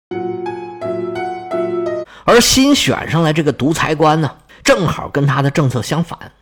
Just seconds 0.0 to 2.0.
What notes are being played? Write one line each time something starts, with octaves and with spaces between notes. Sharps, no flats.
A#2 F#3 F#5
G#5
A#2 F#3 E5
F#5
A#2 F#3 E5
D#5